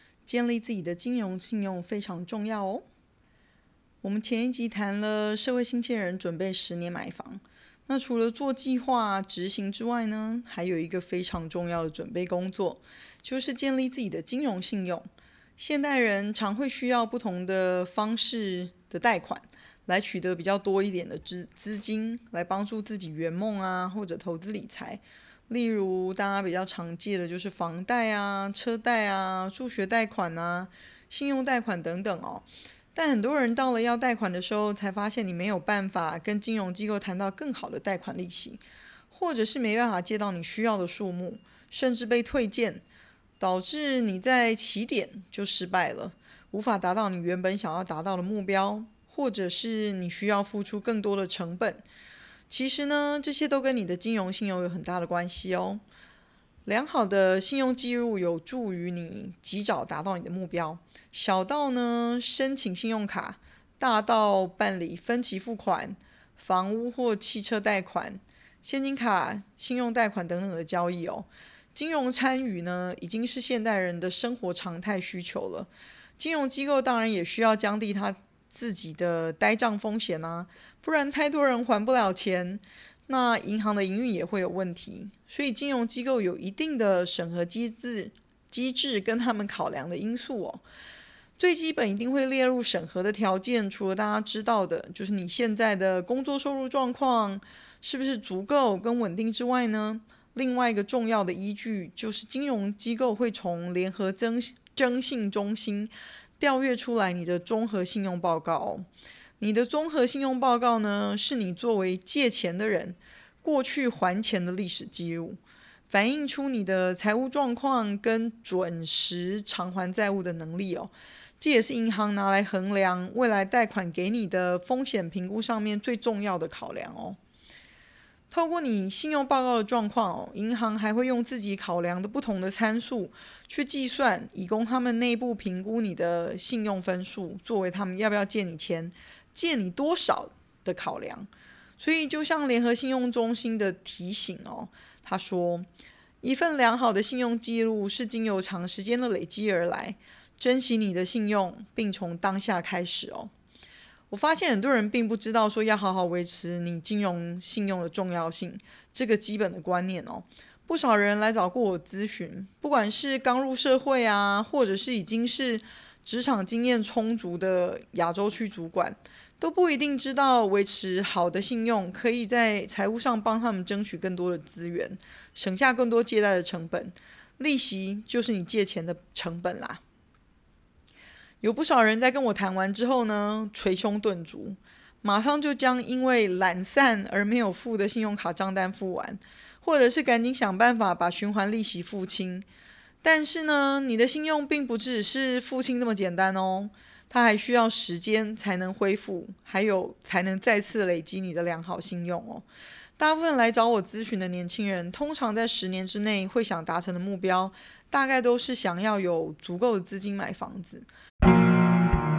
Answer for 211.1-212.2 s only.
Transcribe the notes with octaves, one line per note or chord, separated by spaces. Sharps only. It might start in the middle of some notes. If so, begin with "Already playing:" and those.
B1 A#2 F3 F#3 A#3
D#3